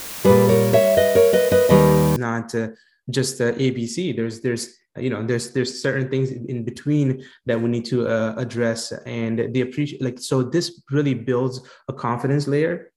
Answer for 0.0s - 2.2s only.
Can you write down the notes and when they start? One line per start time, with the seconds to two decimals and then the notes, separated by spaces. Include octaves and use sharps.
0.24 A#2 G3 G#4 B4
0.49 A#4 C#5
0.73 C#5 E5
0.97 B4 D#5
1.15 A#4 C#5
1.33 B4 D#5
1.52 B4 D#5
1.69 D#2 D#3 G3 B4 D#5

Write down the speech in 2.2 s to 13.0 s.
not uh, just uh, abc there's there's you know there's there's certain things in between that we need to uh, address and they appreciate like so this really builds a confidence layer